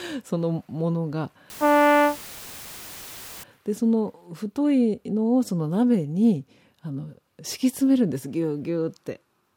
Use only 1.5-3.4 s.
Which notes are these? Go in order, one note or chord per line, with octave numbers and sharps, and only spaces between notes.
D4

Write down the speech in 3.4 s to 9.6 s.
で、その太いのをその鍋に、あの、敷き詰めるんです。ぎゅうぎゅうって。